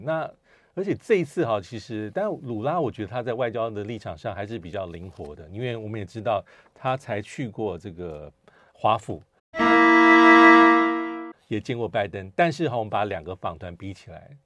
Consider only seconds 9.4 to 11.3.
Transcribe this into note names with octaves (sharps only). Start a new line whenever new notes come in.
A#3 E4